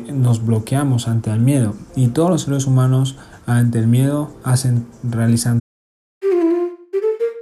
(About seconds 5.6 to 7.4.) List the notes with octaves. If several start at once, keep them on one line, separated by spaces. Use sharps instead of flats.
G4
F4
E4
F4
G4
A4
A#4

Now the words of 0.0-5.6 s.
nos bloqueamos ante el miedo y todos los seres humanos ante el miedo hacen, realizan